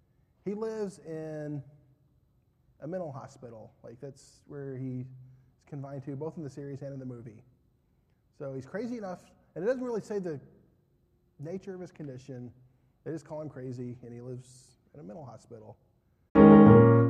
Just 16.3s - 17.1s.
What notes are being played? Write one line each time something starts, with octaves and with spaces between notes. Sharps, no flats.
D#3 G#3 C#4 A#4
A#4
A#2 A#3 C#4 A#4